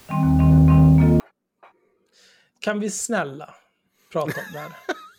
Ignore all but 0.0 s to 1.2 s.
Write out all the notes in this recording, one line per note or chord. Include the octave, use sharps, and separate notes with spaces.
D#3 G3 C4
D#2
D#3 G3 C4
D#2
D#3 G3 C4
D#3
A#3 F4 A4 D#5